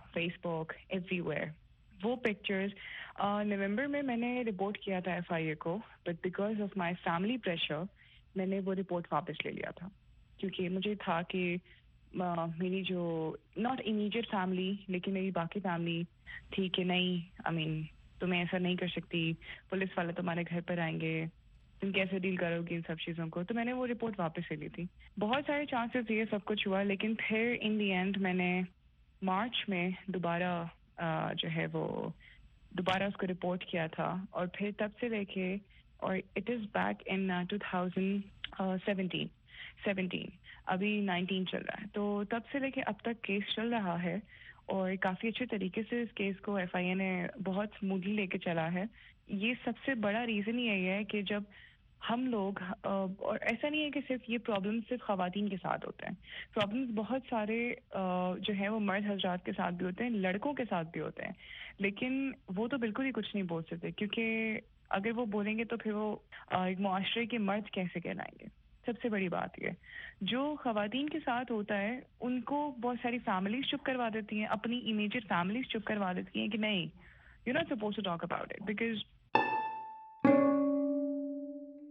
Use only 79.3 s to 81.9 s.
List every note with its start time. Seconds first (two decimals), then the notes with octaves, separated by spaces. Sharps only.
79.35 A5
80.25 C#4 D4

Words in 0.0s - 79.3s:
Facebook everywhere وہ پکچرز نومبر میں میں نے رپورٹ کیا تھا ایف آئی اے کو but because of my family pressure میں نے وہ رپورٹ واپس لے لیا تھا. کیونکہ مجھے تھا کہ میری جو ناٹ امیجیٹ فیملی لیکن میری باقی فیملی تھی کہ نہیں آئی مین تمہیں ایسا نہیں کر سکتی، پولیس والے تمہارے گھر پر آئیں گے، تم کیسے ڈیل کرو گی ان سب چیزوں کو؟ تو میں نے وہ رپورٹ واپس لے لی تھی. بہت سارے چانسز یہ سب کچھ ہوا، لیکن پھر ان دی اینڈ میں نے مارچ میں دوبارہ جو ہے وہ دوبارہ اس کو رپورٹ کیا تھا اور پھر تب سے لے کے اور it is back in two thousand seventeen seventeen ابھی نائنٹین چل رہا ہے۔ تو تب سے لے کے اب تک کیس چل رہا ہے اور کافی اچھے طریقے سے اس کیس کو ایف آئی اے نے بہت اسموتھلی لے کے چلا ہے۔ یہ سب سے بڑا ریزن یہی ہے کہ جب ہم لوگ اور ایسا نہیں ہے کہ صرف یہ پرابلم صرف خواتین کے ساتھ ہوتے ہیں۔ پرابلمس بہت سارے جو ہے وہ مرد حضرات کے ساتھ بھی ہوتے ہیں، لڑکوں کے ساتھ بھی ہوتے ہیں۔ لیکن وہ تو بالکل ہی کچھ نہیں بول سکتے، کیونکہ اگر وہ بولیں گے تو پھر وہ ایک معاشرے کے مرد کیسے کہلائیں گے؟ سب سے بڑی بات یہ جو خواتین کے ساتھ ہوتا ہے، ان کو بہت ساری فیملیز چپ کروا دیتی ہیں، اپنی امیجیٹ فیملیز چپ کروا دیتی ہیں کہ نہیں you not suppose to talk about it because